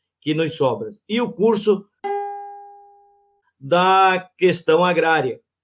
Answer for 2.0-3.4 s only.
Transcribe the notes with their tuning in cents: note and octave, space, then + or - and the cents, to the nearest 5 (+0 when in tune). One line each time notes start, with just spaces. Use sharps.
G#4 -45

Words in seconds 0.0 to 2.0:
que nos sobra. E o curso